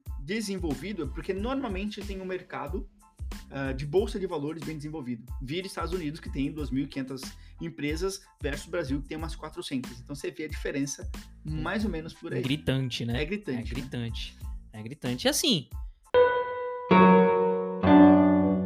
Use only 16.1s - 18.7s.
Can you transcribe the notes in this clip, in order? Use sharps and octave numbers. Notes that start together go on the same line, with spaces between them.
B4
F#3 A#4
F#2 D4